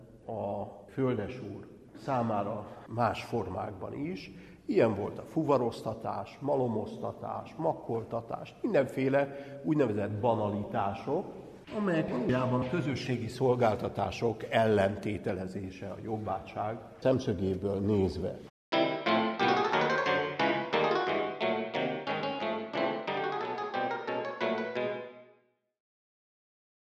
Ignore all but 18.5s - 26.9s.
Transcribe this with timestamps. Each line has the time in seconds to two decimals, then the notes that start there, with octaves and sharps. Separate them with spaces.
18.72 C3 D#3 G3 E4
19.06 A2 F3 A3 C4 F4
19.40 C2 A#2 G3 B3 G4
19.48 F#4
19.57 G#4
19.65 A4
19.72 D#2 D#3 F#3 A#4
19.81 B4
19.90 C5
19.98 C#5
20.06 F#2 D3 F#3 C5
20.39 C#2 C#3 E3 G#3 C#4 B4
20.73 D#2 D#3 G3 A#3 A4
20.84 G#4
20.91 F4
20.95 F#4
21.07 G2 E3 G#3
21.41 A#2 F#3 A3
21.74 C3 D#3 F#3 A#3
22.07 G#2 D#3 G#3 C#4
22.23 C#4
22.40 G#2 F3 A3
22.73 C#2 C#3 E3 A3 C4 D4
23.07 G2 D3 G3 D#4
23.17 G4
23.24 F#4
23.32 G#4
23.41 B2 F#3 B3 A4
23.58 G#4
23.74 B2 G3 C4 G4
23.91 A#4
24.07 B2 G#3 C#4 A4
24.25 C#5
24.41 A#2 F#3 A3 B4
24.58 B4
24.75 B2 G#3